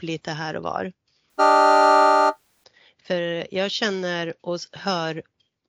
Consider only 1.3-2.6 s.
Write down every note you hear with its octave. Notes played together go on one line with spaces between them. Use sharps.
D4 G4 D#5 F6